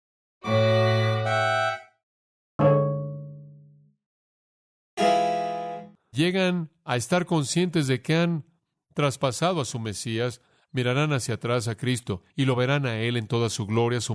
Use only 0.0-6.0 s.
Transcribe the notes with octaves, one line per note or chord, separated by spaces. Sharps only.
A2 F#4 D6
E5 F#5 G5
D3 G#3 C#5
E3 G#3 E4 F4 G4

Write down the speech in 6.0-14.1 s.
llegan a estar conscientes de que han traspasado a su Mesías, mirarán hacia atrás a Cristo y lo verán a Él en toda su gloria, su